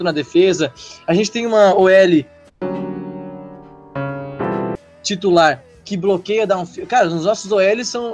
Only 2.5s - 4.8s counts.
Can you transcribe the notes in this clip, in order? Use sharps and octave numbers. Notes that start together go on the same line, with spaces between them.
D3 F#3 G3 A#3 C#4
C#3
B2 E3 G3 C4 F4 A4